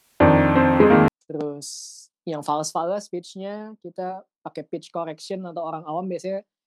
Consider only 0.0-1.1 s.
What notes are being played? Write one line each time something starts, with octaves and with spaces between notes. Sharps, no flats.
F2 D#3 D4
C4
G#3
D#3 A#3